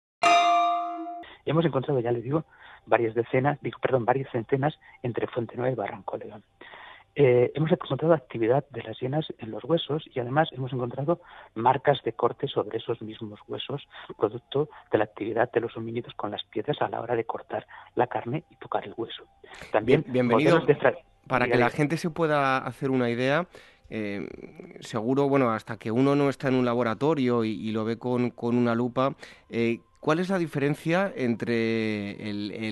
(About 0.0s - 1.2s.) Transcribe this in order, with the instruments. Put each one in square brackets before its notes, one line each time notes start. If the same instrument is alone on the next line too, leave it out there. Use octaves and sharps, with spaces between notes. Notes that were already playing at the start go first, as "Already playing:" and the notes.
[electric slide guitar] E4 F5 [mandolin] D6 D#6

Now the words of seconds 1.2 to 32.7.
Hemos encontrado, ya le digo, varias decenas, digo, perdón, varias centenas entre Fuente Nueva y Barranco León. Eh, hemos encontrado actividad de las hienas en los huesos y además hemos encontrado marcas de corte sobre esos mismos huesos, producto de la actividad de los homínidos con las piedras a la hora de cortar la carne y tocar el hueso. También bienvenido. Para que la gente se pueda hacer una idea, eh, seguro, bueno, hasta que uno no está en un laboratorio y, lo ve con, con una lupa, eh, ¿Cuál es la diferencia entre